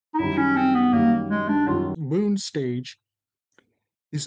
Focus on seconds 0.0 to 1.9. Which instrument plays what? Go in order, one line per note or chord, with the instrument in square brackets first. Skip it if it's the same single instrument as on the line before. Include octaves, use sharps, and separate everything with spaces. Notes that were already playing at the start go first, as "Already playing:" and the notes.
[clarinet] D#4
[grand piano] F#2 D#3 G3 [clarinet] E4
[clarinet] C#4
C4
B3
[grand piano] F#2 D#3 G3 [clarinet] A#3
[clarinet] G#3
D4
[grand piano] F#2 D#3 G3 [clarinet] F4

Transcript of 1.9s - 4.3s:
moon stage is